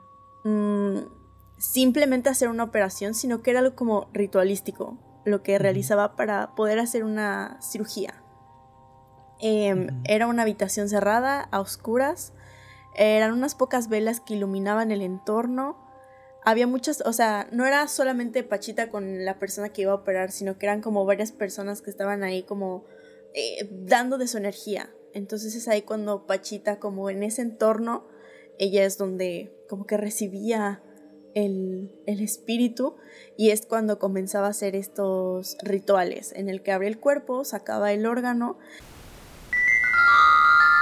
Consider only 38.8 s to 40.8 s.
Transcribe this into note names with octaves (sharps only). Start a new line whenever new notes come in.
B6
C7
F#6
F6
E6
D6
D#6
E6
F6
A6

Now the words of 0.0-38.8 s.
mm, simplemente hacer una operación, sino que era algo como ritualístico, lo que realizaba para poder hacer una cirugía. Em. Era una habitación cerrada, a oscuras. Eran unas pocas velas que iluminaban el entorno. Había muchas, o sea, no era solamente Pachita con la persona que iba a operar, sino que eran como varias personas que estaban ahí como eh, dando de su energía. Entonces es ahí cuando Pachita, como en ese entorno, ella es donde como que recibía el, el espíritu y es cuando comenzaba a hacer estos rituales en el que abría el cuerpo, sacaba el órgano